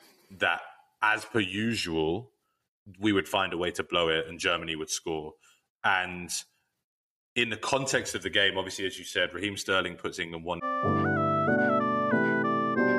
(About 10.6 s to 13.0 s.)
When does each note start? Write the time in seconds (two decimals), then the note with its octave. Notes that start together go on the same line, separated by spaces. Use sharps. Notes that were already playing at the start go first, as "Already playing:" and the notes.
Already playing: C4 D5
10.83 G1 G2 D3 A3 E4
11.05 F#5
11.16 E5
11.47 B2 A3 D4 F#5
11.58 F#5
11.69 E5
11.80 D5
12.11 C3 E3 A3 B4
12.44 D5
12.76 B2 G3 D4 C5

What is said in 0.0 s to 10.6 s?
That as per usual, we would find a way to blow it, and Germany would score, and in the context of the game, obviously, as you said, Raheem Sterling puts England 1